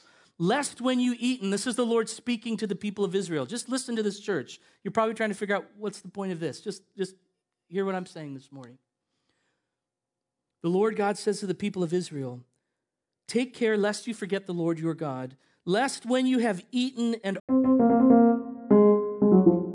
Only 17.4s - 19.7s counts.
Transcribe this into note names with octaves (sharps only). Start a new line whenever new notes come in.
C4
C4
A#3
A#3
C4
A#3
G#3
G#3
F#3
F3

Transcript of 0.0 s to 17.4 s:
Lest when you eat, and this is the Lord speaking to the people of Israel. Just listen to this church. You're probably trying to figure out what's the point of this. Just, just hear what I'm saying this morning. The Lord God says to the people of Israel, Take care lest you forget the Lord your God, lest when you have eaten and